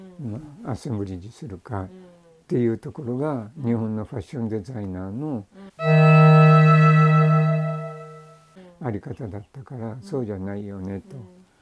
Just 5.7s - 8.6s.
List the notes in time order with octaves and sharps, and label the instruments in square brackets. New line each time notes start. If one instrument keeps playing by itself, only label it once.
[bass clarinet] D#3 [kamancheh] E5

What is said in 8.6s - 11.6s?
在り方だったから、そうじゃないよねと。